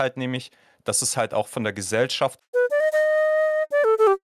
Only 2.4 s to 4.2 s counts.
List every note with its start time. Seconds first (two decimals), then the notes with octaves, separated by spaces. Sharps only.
2.54 B4
2.70 D5
2.80 D#5
2.93 D#5
3.71 D5
3.84 A4
3.98 A4
4.07 G4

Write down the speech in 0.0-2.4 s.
halt nämlich, dass es halt auch von der Gesellschaft